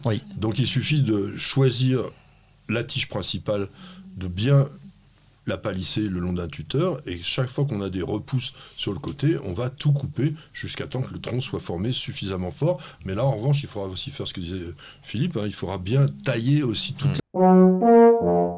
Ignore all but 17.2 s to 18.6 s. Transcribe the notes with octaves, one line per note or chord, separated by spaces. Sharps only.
F#3
A#3
F2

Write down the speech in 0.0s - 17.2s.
Oui. Donc, il suffit de choisir la tige principale, de bien la palisser le long d'un tuteur, et chaque fois qu'on a des repousses sur le côté, on va tout couper jusqu'à temps que le tronc soit formé suffisamment fort. Mais là, en revanche, il faudra aussi faire ce que disait Philippe, hein, il faudra bien tailler aussi toute Mm.